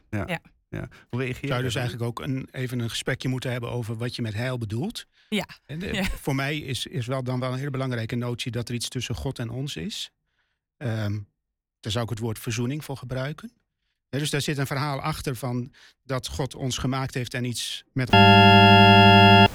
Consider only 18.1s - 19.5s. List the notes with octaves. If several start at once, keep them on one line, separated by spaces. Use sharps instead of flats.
G#2 G3 F5 A5 F6 G#6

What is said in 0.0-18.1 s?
ja. ja. ja. Hoe reageer Zou je dus eigenlijk ook een, even een gesprekje moeten hebben over wat je met heil bedoelt? Ja. En de, Voor mij is, is wel dan wel een hele belangrijke notie dat er iets tussen God en ons is. Um, daar zou ik het woord verzoening voor gebruiken. dus daar zit een verhaal achter van dat God ons gemaakt heeft en iets met